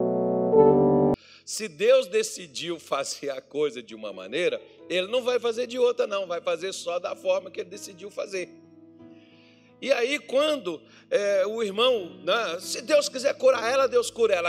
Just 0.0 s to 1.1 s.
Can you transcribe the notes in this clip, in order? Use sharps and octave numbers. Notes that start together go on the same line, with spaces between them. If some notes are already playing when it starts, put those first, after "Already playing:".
Already playing: B2 F#3 A3
D#2 D3 G3 B3 A4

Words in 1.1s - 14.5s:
Se Deus decidiu fazer a coisa de uma maneira, ele não vai fazer de outra, não, vai fazer só da forma que ele decidiu fazer. E aí, quando é, o irmão, né, se Deus quiser curar ela, Deus cura ela.